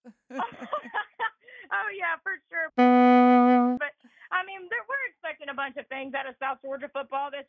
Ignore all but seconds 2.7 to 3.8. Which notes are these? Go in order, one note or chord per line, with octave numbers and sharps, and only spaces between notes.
B3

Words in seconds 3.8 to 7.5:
But I mean, there, we're expecting a bunch of things out of South Georgia football this